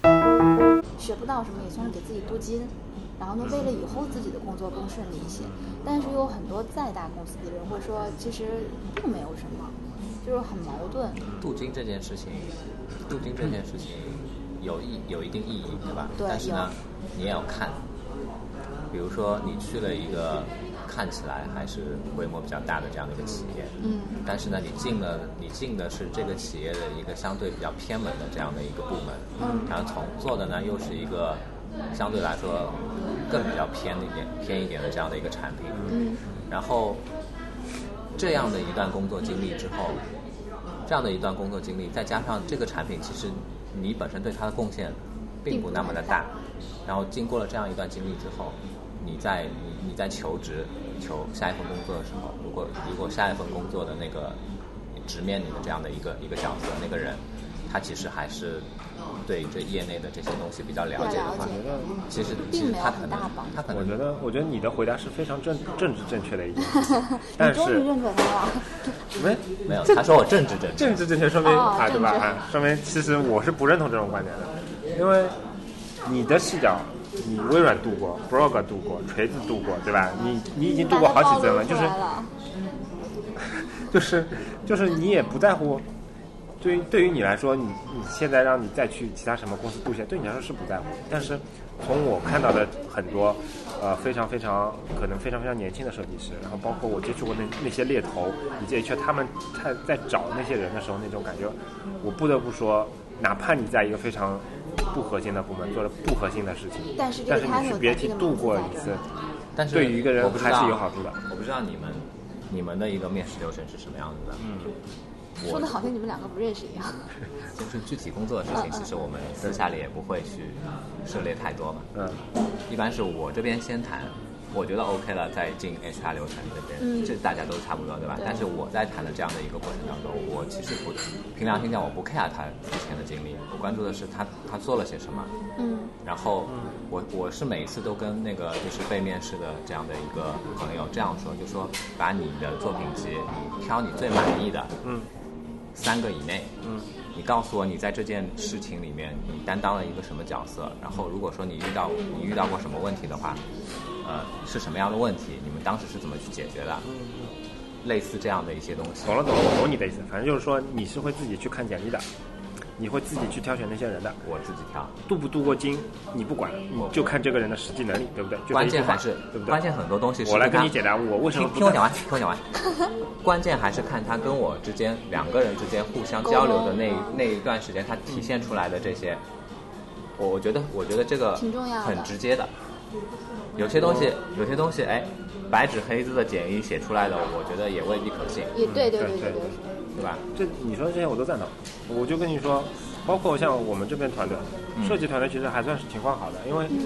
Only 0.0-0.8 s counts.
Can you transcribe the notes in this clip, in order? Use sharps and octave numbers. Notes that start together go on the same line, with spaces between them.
E3 E5
A#3 E4
E3
A#3 E4